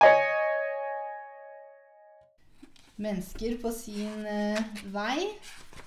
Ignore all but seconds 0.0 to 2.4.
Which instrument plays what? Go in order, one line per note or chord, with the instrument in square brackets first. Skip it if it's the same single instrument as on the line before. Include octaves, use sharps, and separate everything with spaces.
[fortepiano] C#5 D#5 G#5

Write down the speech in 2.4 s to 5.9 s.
mennesker på sin eh, vei.